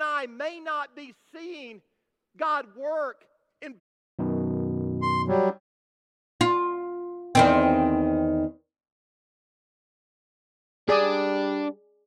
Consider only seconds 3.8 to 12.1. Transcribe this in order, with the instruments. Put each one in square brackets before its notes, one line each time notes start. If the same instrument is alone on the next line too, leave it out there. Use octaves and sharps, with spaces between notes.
[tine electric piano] F#2 B2 D#3
[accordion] C6
F#3 G3
[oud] F4
E2 D#3 C4
[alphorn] G3 [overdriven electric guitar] D4 [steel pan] G#4 D5 D#6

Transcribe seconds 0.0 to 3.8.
I may not be seeing God work in